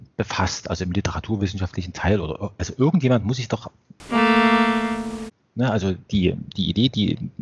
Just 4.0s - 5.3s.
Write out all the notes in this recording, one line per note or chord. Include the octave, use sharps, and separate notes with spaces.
A3 A#3